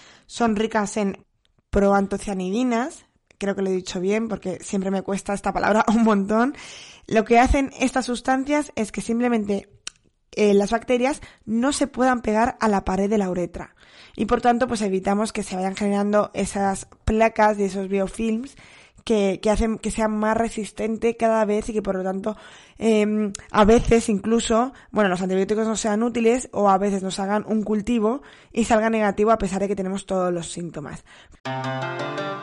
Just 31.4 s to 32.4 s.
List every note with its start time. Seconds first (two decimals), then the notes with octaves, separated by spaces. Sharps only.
31.45 C3
31.64 C3
31.82 F3
31.99 D3
32.17 G3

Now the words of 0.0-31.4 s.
Son ricas en proantocianidinas, creo que lo he dicho bien porque siempre me cuesta esta palabra un montón. Lo que hacen estas sustancias es que simplemente eh, las bacterias no se puedan pegar a la pared de la uretra. Y por tanto, pues evitamos que se vayan generando esas placas y esos biofilms que, que hacen que sea más resistente cada vez y que por lo tanto eh, a veces incluso, bueno, los antibióticos no sean útiles o a veces nos hagan un cultivo y salga negativo a pesar de que tenemos todos los síntomas.